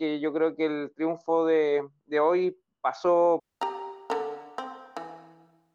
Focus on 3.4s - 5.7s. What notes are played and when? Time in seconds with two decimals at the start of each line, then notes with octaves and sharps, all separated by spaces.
3.61 G4 A#5
4.10 D3 A#4
4.58 C4
4.97 E3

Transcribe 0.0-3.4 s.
que yo creo que el triunfo de, hoy pasó